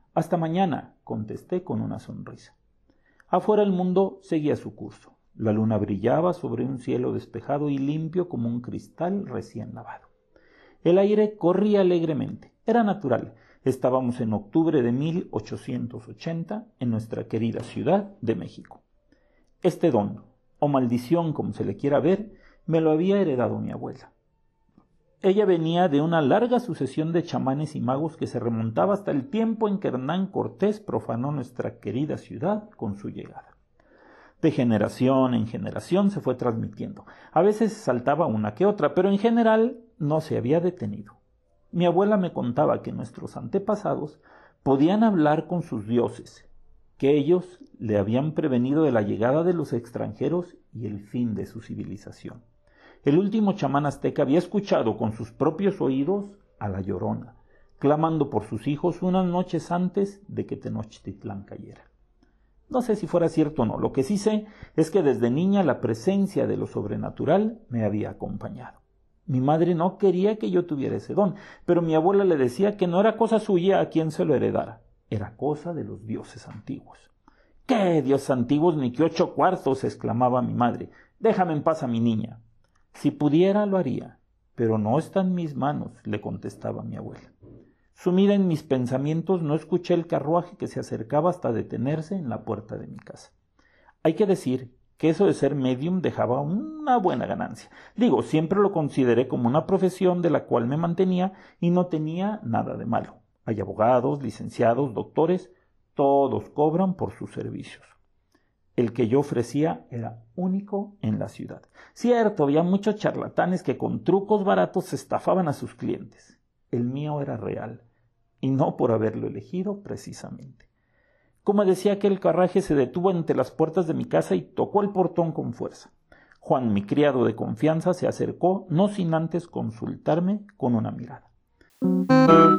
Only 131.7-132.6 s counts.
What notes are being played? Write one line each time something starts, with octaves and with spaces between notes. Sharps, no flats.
F#3 C4
D#3 C4
E3 G3 D#4 F#4 E6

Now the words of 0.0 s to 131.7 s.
Hasta mañana, contesté con una sonrisa. Afuera el mundo seguía su curso. La luna brillaba sobre un cielo despejado y limpio como un cristal recién lavado. El aire corría alegremente. Era natural. Estábamos en octubre de 1880 en nuestra querida ciudad de México. Este don, o maldición como se le quiera ver, me lo había heredado mi abuela. Ella venía de una larga sucesión de chamanes y magos que se remontaba hasta el tiempo en que Hernán Cortés profanó nuestra querida ciudad con su llegada. De generación en generación se fue transmitiendo. A veces saltaba una que otra, pero en general no se había detenido. Mi abuela me contaba que nuestros antepasados podían hablar con sus dioses, que ellos le habían prevenido de la llegada de los extranjeros y el fin de su civilización. El último chamán azteca había escuchado con sus propios oídos a la llorona, clamando por sus hijos unas noches antes de que Tenochtitlán cayera. No sé si fuera cierto o no, lo que sí sé es que desde niña la presencia de lo sobrenatural me había acompañado. Mi madre no quería que yo tuviera ese don, pero mi abuela le decía que no era cosa suya a quien se lo heredara, era cosa de los dioses antiguos. ¿Qué dioses antiguos ni qué ocho cuartos? exclamaba mi madre. Déjame en paz a mi niña. Si pudiera, lo haría, pero no está en mis manos, le contestaba mi abuela. Sumida en mis pensamientos, no escuché el carruaje que se acercaba hasta detenerse en la puerta de mi casa. Hay que decir que eso de ser medium dejaba una buena ganancia. Digo, siempre lo consideré como una profesión de la cual me mantenía y no tenía nada de malo. Hay abogados, licenciados, doctores, todos cobran por sus servicios. El que yo ofrecía era único en la ciudad. Cierto, había muchos charlatanes que con trucos baratos estafaban a sus clientes. El mío era real, y no por haberlo elegido precisamente. Como decía aquel carraje se detuvo ante las puertas de mi casa y tocó el portón con fuerza. Juan, mi criado de confianza, se acercó, no sin antes consultarme con una mirada.